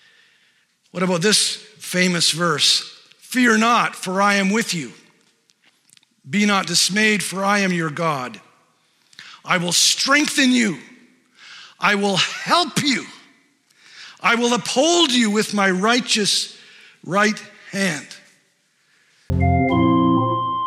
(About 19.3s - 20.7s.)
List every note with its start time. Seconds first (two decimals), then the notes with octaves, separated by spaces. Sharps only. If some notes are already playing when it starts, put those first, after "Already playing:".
Already playing: F2 C3 F3
19.41 F5
19.70 A#2 F3 C4 E4 C6